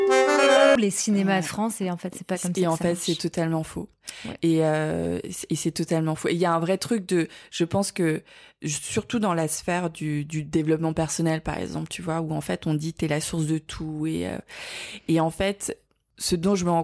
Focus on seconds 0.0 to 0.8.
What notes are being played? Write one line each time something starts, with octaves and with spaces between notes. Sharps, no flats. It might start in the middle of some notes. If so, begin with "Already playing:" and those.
Already playing: G4
C4
D4
C#4
C4 C#5
C#4 D#5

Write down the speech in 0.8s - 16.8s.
les cinémas Ouais. de France? Et en fait, c'est pas comme ça. et en ça fait, c'est totalement faux. Ouais. Et, euh, et c'est totalement faux. Il y a un vrai truc de, je pense que surtout dans la sphère du, du développement personnel, par exemple, tu vois, où en fait on dit t'es la source de tout et euh, et en fait, ce dont je me rends